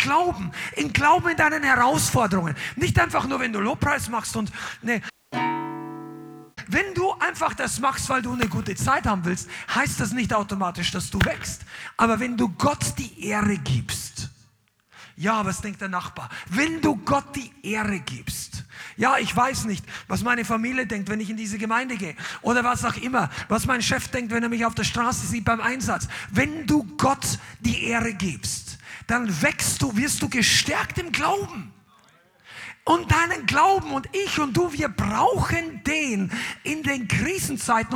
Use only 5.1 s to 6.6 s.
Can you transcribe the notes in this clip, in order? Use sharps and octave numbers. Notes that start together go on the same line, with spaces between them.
D3 B3 E4 A#5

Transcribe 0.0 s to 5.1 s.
Glauben, in Glauben in deinen Herausforderungen. Nicht einfach nur, wenn du Lobpreis machst und, ne,